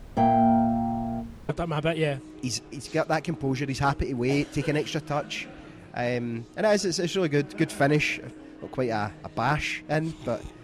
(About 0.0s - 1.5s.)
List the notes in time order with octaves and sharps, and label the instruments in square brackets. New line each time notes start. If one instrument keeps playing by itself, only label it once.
[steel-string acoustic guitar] A#2 A#3 E5 G5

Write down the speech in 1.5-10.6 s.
I've done my bit, yeah. He's he's got that composure. He's happy to wait, take an extra touch, um, and it is, it's, it's really good. Good finish. Not quite a, a bash in, but